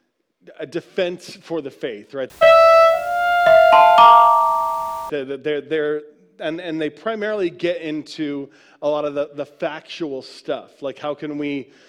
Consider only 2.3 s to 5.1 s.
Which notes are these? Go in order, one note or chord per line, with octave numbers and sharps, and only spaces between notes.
D5 E5
F5
E5
A5 C6
A#5 D6